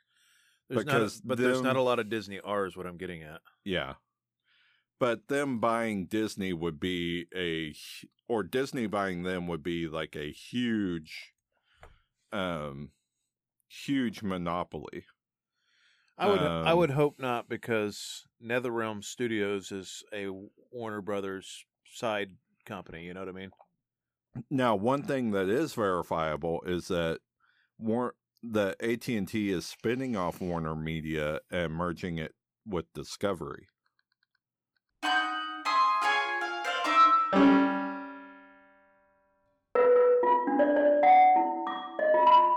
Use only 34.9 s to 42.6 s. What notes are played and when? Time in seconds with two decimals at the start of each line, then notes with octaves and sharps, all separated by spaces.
35.03 D#4 F#5 C#6 G6
35.65 E5 G#5 C6 D#6
36.02 F4 G#4 C#5 G#5
36.41 F5
36.64 C5 D5 F5
36.84 D#4 C5 E5 D6
37.33 G3 C#4
39.75 B4
39.96 B4
40.23 F4
40.47 D4
40.59 D5
40.76 D5
41.03 F#5
41.36 E4
41.67 D6
41.99 D#5
42.14 F4
42.27 B5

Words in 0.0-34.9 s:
There's because not, but there's not a lot of Disney R. Is what I'm getting at. Yeah. But them buying Disney would be a or Disney buying them would be like a huge um huge monopoly. I would I Um, would hope not because NetherRealm Studios is a Warner Brothers side company. You know what I mean? Now, one thing that is verifiable is that War- that AT and T is spinning off Warner Media and merging it with Discovery.